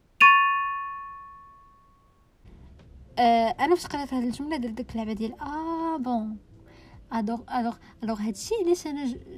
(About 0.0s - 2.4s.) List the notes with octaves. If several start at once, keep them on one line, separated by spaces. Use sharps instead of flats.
C#6 A6 D#7 F7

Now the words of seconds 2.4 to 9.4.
آه أنا فاش قريت هاد الجملة درت ديك اللعبة ديال آه bon alors alors alors هادشي علاش أنا